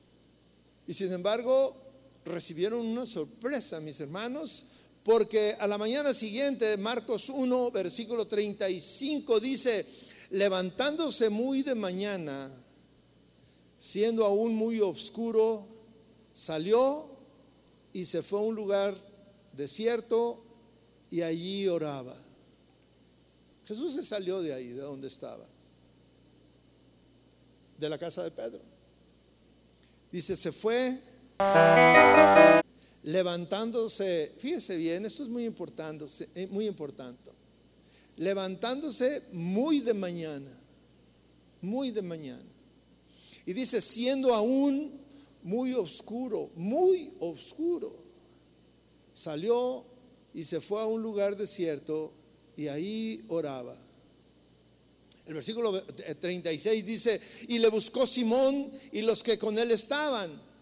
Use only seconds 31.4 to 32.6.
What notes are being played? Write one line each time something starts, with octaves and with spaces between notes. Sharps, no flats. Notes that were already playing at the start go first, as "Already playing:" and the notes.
Already playing: G3
E3
B3
G2 D#4 D#5
G3 D#4 D#5
E3 D#4 D#5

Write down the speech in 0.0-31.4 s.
Y sin embargo, recibieron una sorpresa, mis hermanos, porque a la mañana siguiente, Marcos 1, versículo 35, dice, levantándose muy de mañana, siendo aún muy oscuro, salió y se fue a un lugar desierto y allí oraba. Jesús se salió de ahí, de donde estaba, de la casa de Pedro. Dice, se fue